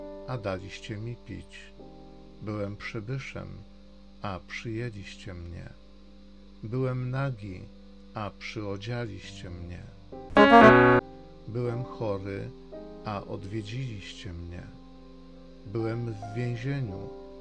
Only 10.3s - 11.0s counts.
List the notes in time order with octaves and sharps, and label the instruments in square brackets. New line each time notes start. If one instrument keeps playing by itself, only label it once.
[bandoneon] G#3 [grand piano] C#4
[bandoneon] A#3
[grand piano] B2 [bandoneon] A3